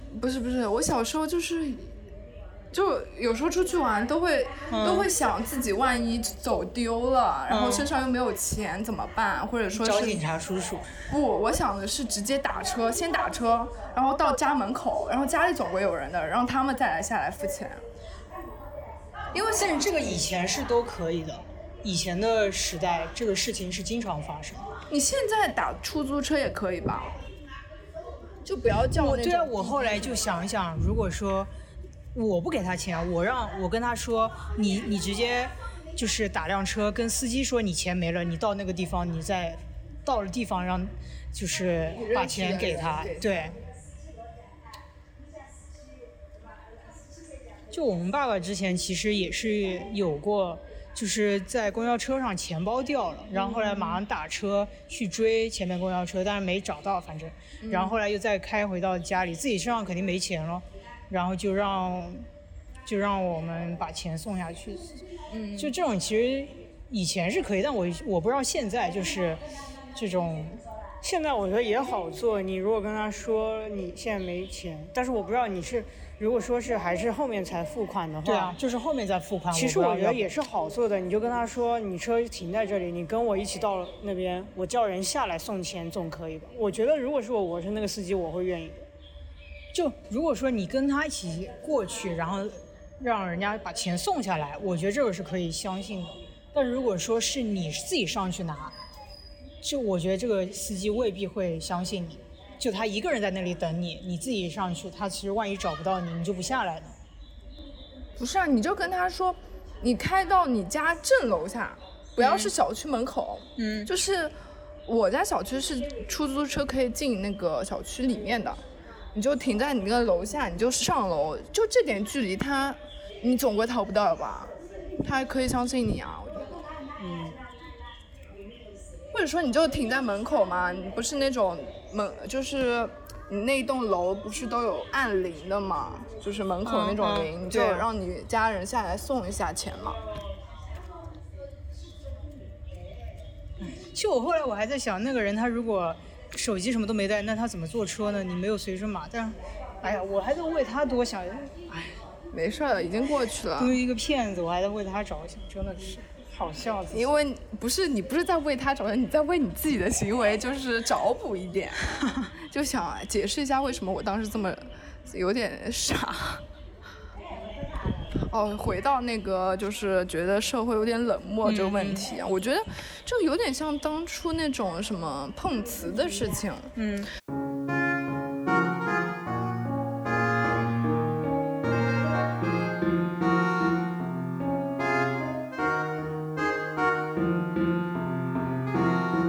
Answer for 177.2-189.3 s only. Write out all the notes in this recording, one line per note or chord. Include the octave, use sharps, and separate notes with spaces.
C#3
C#3 F4
C#3
F3 F#4 A#4
A#4
F3 F4 G#4
A#2 F#4
C#4
A#2 F4 G#4
A#2
D#3
C#4
A#2 A#4
C5
A#4
C5
A#4
D#4 C5
F#4 A#4
F3 G#4 C5
F3
F3 F#4 A#4
F3
C3
C#4
C3 F4 G#4
D#4
C5
D#3 F#4 A#4
D#3
D#3 G#4 C5
D#3 F#4 A#4
F3
F3
C3
C3
G#4
F3 F#4 A#4
F3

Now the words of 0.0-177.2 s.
不是不是，我小时候就是，就有时候出去玩都会、嗯都会想自己万一走丢了，然后嗯身上又没有钱怎么办？或者说是找警察叔叔。不，我想的是直接打车，先打车，然后到家门口，然后家里总归有人的，让他们再来下来付钱。因为现但是这个以前是都可以的，以前的时代这个事情是经常发生。你现在打出租车也可以吧？就不要叫那我对啊，我后来就想一想，如果说我不给他钱，我让我跟他说，你你直接就是打辆车跟司机说你钱没了，你到那个地方，你再到了地方让就是把钱给，他对。就我们爸爸之前其实也是有过，就是在公交车上钱包掉了，然后后来马上打车去追前面公交车，但是没找到，反正，然后后来又再开回到家里，自己身上肯定没钱了，然后就让就让我们把钱送下去。嗯，就这种其实以前是可以，但我我不知道现在就是这种现在我觉得也好做，你如果跟他说你现在没钱，但是我不知道你是如果说是还是后面才付款的话，对啊，就是后面再付款。其实我觉得也是好做的，你就跟他说，你车停在这里，你跟我一起到那边，我叫人下来送钱总可以吧？我觉得如果是我，我是那个司机，我会愿意的。就如果说你跟他一起过去，然后让人家把钱送下来，我觉得这个是可以相信的。但如果说是你自己上去拿，就我觉得这个司机未必会相信你。就他一个人在那里等你，你自己上去，他其实万一找不到你，你就不下来呢。不是啊，你就跟他说，你开到你家正楼下，不要是小区门口。嗯就是我家小区是出租车可以进那个小区里面的，你就停在你那个楼下，你就上楼，就这点距离他，你总归逃不掉吧？他还可以相信你啊。或者说你就停在门口嘛，你不是那种门，就是你那一栋楼不是都有按铃的嘛，就是门口那种嗯嗯铃，你就让你家人下来送一下钱嘛。其实我后来我还在想，那个人他如果手机什么都没带，那他怎么坐车呢？你没有随身码，但，哎呀，我还在为他多想，哎，没事儿，已经过去了作。为一个骗子，我还在为他着想，真的是好笑。因为不是你不是在为他着想，你在为你自己的行为 就是找补一点，就想解释一下为什么我当时这么有点傻。哦，回到那个就是觉得社会有点冷漠这个问题啊，我觉得这个有点像当初那种什么碰瓷的事情，嗯，